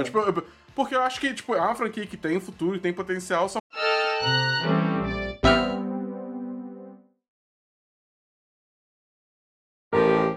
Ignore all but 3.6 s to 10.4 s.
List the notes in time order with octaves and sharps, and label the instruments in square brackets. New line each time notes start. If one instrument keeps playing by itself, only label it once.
[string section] A4 D#5 G5 A5 E6 F6
C3 A#5 F#6
E3 G3 A3 C4 C#4
A#1 D5
[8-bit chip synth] A1 E5 F6 [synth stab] G3 B3 C4
[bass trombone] A1 [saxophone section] F3 G4 [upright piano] A#4